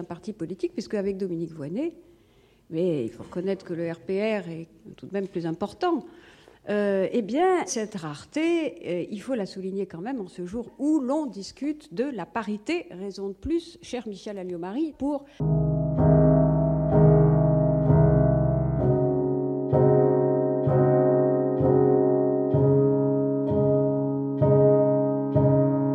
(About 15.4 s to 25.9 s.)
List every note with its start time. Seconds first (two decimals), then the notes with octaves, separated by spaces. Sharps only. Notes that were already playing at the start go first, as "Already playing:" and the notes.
Already playing: C2 C3 D#3 G#3
15.98 C2 C3 D#3 G#3
16.92 C2 C3 D#3 G#3
17.85 C2 C3 D#3 G#3
18.79 C#3 G#3 C4 D#4 F#4
19.72 C#3 G#3 C4 D#4 F#4
20.66 C#3 G#3 C4 D#4 F#4
21.60 C#3 G#3 C4 D#4 F#4
22.54 C#3 G#3 D#4
23.47 C#3 G#3 D#4
24.41 C#3 G#3 D#4
25.34 C#3 G#3 D#4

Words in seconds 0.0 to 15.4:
un parti politique, puisque avec Dominique Voynet, mais il faut reconnaître que le RPR est tout de même plus important. Euh, eh bien, cette rareté, euh, il faut la souligner quand même en ce jour où l'on discute de la parité, raison de plus, cher Michel Alliot-Marie, pour